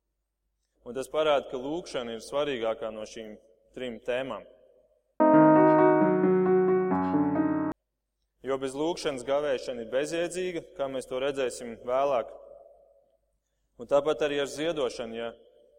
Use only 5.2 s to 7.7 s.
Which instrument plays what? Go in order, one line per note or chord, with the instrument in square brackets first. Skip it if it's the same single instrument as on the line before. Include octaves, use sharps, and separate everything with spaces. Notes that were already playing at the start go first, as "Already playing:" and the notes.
Already playing: [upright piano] A3 C4 [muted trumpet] D#4
[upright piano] D#3
F#4
F#4
F#3
F#3
F#4
F#4
F#2
D3
D#4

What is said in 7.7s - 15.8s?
Jo bez lūkšanas gavēšana ir bezjēdzīga, kā mēs to redzēsim vēlāk. Un tāpat arī ar ziedošanu, ja,